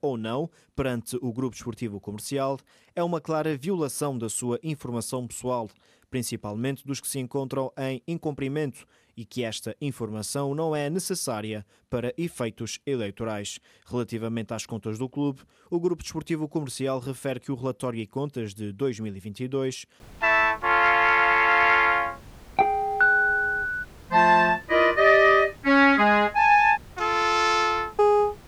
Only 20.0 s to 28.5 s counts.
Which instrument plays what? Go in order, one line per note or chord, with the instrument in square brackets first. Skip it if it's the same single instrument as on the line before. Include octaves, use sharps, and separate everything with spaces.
[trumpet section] A3 E4 E5 A5
C#4 F4 A4 F5
[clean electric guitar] G#4 G5
[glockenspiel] F#6
[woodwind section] F3 A3 F4 C5 A5
E4 F4 A#4 B4 D5 D#5
G4 D5 D#5
C#4
G#3 G#4
G#5 A5
[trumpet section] F4 A4
[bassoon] G#4